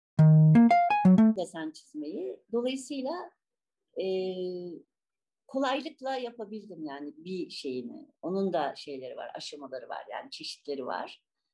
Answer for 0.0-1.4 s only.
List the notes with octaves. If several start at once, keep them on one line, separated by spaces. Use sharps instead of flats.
D#3
A#3
F5
G#5
F#3
A3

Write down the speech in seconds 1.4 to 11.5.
Desen çizmeyi. Dolayısıyla kolaylıkla yapabildim yani bir şeyini. Onun da şeyleri var, aşamaları var yani çeşitleri var.